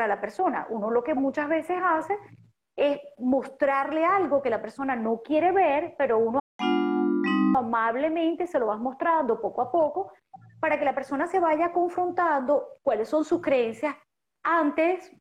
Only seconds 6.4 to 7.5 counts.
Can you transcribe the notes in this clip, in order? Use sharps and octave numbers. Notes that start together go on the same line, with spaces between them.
G#3 B3 D4 F4 F#5 G#5
G3 C4 D#4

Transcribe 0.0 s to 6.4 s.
a la persona. Uno lo que muchas veces hace es mostrarle algo que la persona no quiere ver, pero uno